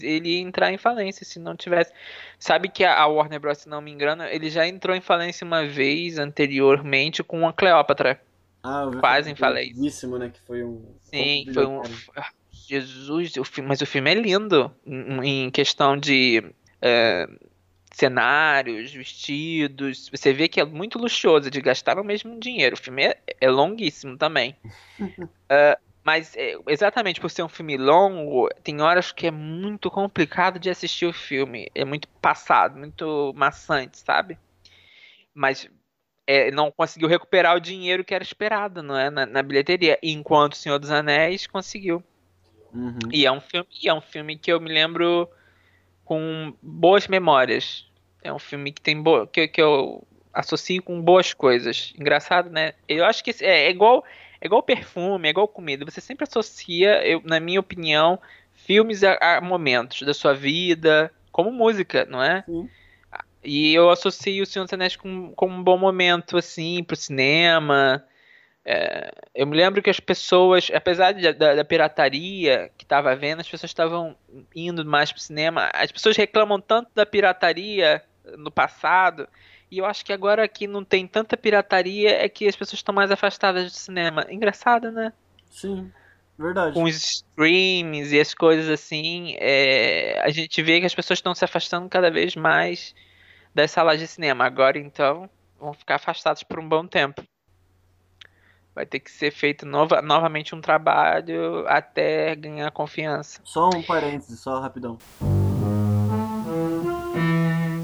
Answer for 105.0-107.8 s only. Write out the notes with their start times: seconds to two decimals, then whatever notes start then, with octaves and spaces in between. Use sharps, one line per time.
105.21 G1
105.59 G#2
106.13 A3
106.48 E3
106.84 F4
107.16 E3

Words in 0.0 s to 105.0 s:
ele ia entrar em falência se não tivesse. Sabe que a, a Warner Bros, se não me engano, ele já entrou em falência uma vez anteriormente com a Cleópatra. Ah, Quase em falência. né? Que foi um. Sim, foi um. Jesus, o filme, mas o filme é lindo em, em questão de. Uh, cenários, vestidos. Você vê que é muito luxuoso, de gastar o mesmo dinheiro. O filme é, é longuíssimo também. uh, mas é, exatamente por ser um filme longo, tem horas que é muito complicado de assistir o filme. É muito passado, muito maçante, sabe? Mas é, não conseguiu recuperar o dinheiro que era esperado, não é? Na, na bilheteria. Enquanto O Senhor dos Anéis conseguiu. Uhum. E é um filme, e é um filme que eu me lembro com boas memórias. É um filme que tem bo que, que eu associo com boas coisas. Engraçado, né? Eu acho que é, é igual é igual perfume, é igual comida. Você sempre associa, eu, na minha opinião, filmes a, a momentos da sua vida, como música, não é? Sim. E eu associo o Senhor dos Anéis com, com um bom momento, assim, pro cinema. É, eu me lembro que as pessoas, apesar de, da, da, pirataria que estava vendo, as pessoas estavam indo mais pro cinema. As pessoas reclamam tanto da pirataria no passado, e eu acho que agora que não tem tanta pirataria é que as pessoas estão mais afastadas do cinema. Engraçado, né? Sim, verdade. Com os streams e as coisas assim, é, a gente vê que as pessoas estão se afastando cada vez mais das salas de cinema. Agora, então, vão ficar afastados por um bom tempo vai ter que ser feito nova, novamente um trabalho até ganhar confiança. Só um parênteses, só rapidão.